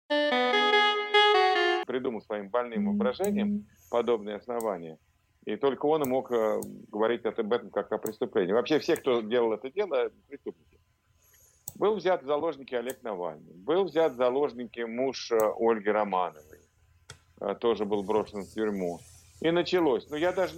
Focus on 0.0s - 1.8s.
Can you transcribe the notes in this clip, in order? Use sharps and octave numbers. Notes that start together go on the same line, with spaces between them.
D4
B3
G#4
G#4
G#4
F#4
F4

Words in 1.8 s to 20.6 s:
придумал своим больным воображением подобные основания. И только он мог э, говорить об этом как о преступлении. Вообще все, кто делал это дело, преступники. Был взят в заложники Олег Навальный. Был взят в заложники муж э, Ольги Романовой. Тоже был брошен в тюрьму. И началось. Но я даже